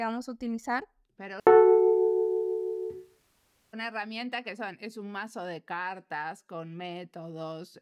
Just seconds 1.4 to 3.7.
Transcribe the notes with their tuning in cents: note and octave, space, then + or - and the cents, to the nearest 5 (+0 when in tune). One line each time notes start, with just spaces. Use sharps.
F#4 +0 A4 +0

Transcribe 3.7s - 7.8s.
una herramienta que son, es un mazo de cartas con métodos,